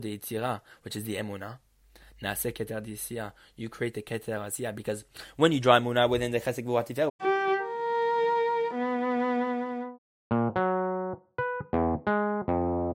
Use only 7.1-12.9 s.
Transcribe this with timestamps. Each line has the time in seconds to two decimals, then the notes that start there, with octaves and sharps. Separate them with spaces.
7.21 G4
7.63 A#4
8.75 B3
10.31 A#2
10.56 F#3
11.38 B4
11.73 E2
12.07 G#3
12.48 F2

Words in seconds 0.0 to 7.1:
de which is the Emunah, Keter Disia. You create the Keter Asiya because when you draw Munah within the Chesed V'Atifer,